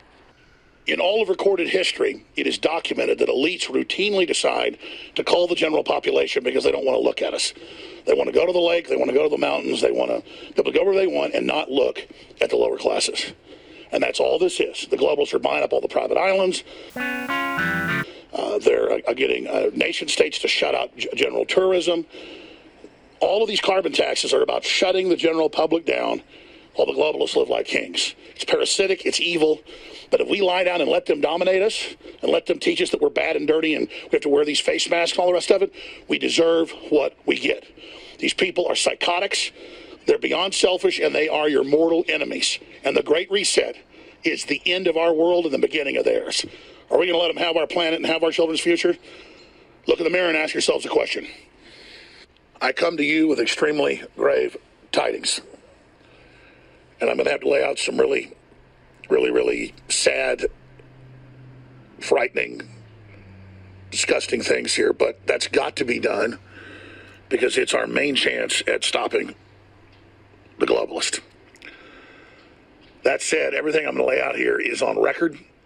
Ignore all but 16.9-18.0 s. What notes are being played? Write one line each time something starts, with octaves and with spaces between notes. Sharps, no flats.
B3 C#4
C#4 F4
F2 E3 G3
C#3 F3 A3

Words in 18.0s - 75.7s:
Uh, they're uh, getting uh, nation states to shut out general tourism. All of these carbon taxes are about shutting the general public down while the globalists live like kings. It's parasitic, it's evil. But if we lie down and let them dominate us and let them teach us that we're bad and dirty and we have to wear these face masks and all the rest of it, we deserve what we get. These people are psychotics, they're beyond selfish, and they are your mortal enemies. And the Great Reset is the end of our world and the beginning of theirs. Are we going to let them have our planet and have our children's future? Look in the mirror and ask yourselves a question. I come to you with extremely grave tidings. And I'm going to have to lay out some really, really, really sad, frightening, disgusting things here, but that's got to be done because it's our main chance at stopping the globalist. That said, everything I'm going to lay out here is on record.